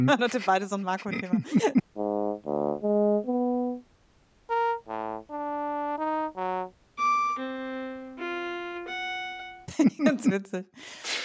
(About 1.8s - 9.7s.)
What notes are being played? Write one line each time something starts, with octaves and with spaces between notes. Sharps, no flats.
G#2
D2
G#3
B3
A#4
A2
D4
D#4
F#3
D6
C4
F4
F#5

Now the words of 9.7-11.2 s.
Ganz witzig.